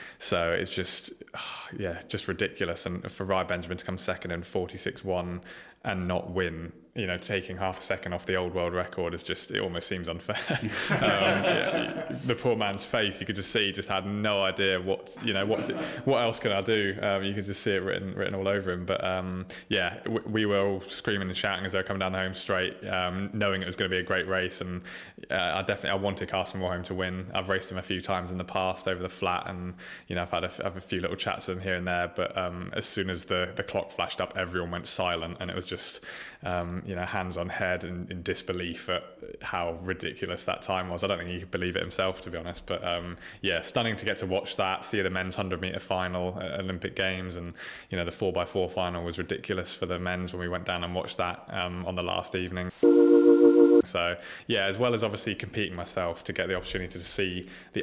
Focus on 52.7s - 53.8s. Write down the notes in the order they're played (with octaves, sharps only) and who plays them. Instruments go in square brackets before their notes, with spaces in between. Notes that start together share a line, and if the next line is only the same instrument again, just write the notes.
[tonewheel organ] D4 F4 A#4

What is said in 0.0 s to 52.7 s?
so it's just, yeah, just ridiculous. And for Rai Benjamin to come second in 46 1 and not win you know, taking half a second off the old world record is just, it almost seems unfair. um, yeah, the poor man's face, you could just see, just had no idea what, you know, what what else can I do? Um, you could just see it written written all over him. But um, yeah, we, we, were all screaming and shouting as they were coming down the home straight, um, knowing it was going to be a great race. And uh, I definitely, I wanted Karsten Warholm to win. I've raced him a few times in the past over the flat and, you know, I've had a, have a few little chats with him here and there. But um, as soon as the, the clock flashed up, everyone went silent and it was just, um, you know, hands on head and in disbelief at how ridiculous that time was. I don't think he could believe it himself, to be honest. But um, yeah, stunning to get to watch that, see the men's 100 meter final at Olympic Games, and you know the 4x4 final was ridiculous for the men's when we went down and watched that um, on the last evening.